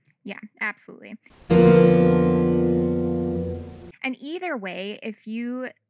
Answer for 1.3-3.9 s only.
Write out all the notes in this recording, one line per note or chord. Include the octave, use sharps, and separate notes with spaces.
F2 D3 F3 A#3 B3 F4